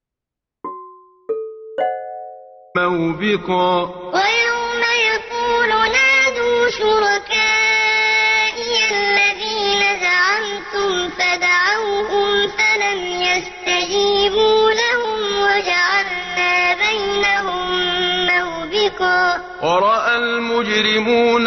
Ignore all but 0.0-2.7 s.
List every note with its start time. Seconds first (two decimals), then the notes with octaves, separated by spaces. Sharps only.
0.64 F#4
1.29 A4
1.78 C5 D#5 F#5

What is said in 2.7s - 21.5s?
موبقا. ويوم موبقا ورأى المجرمون